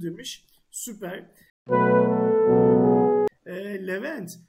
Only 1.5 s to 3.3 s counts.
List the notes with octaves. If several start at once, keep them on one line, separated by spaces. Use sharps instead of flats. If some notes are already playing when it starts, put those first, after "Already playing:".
B2 F#3 A3 B4
A4
C#2 B2 F#3 B3
G#4